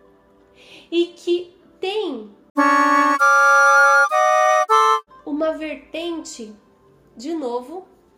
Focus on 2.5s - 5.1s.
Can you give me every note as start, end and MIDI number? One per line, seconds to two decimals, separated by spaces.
2.55 3.14 61
2.55 3.14 62
2.55 3.14 85
3.19 4.04 73
3.19 4.04 80
3.19 4.04 86
3.19 4.04 89
4.11 4.61 75
4.11 4.61 78
4.11 4.61 86
4.11 4.61 87
4.69 4.93 69
4.69 4.93 84
4.69 4.93 86
4.69 4.93 88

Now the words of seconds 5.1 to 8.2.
uma vertente, de novo,